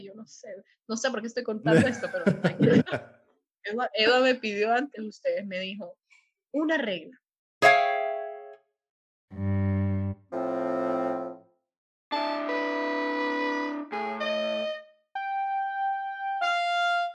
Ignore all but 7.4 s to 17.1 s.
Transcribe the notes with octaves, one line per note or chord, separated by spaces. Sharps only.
G#4 C#5 E5 F5 G5
G2
A2 F3 C4
D4 E4 A5
B4
A2 G#4
D#5
G5
F5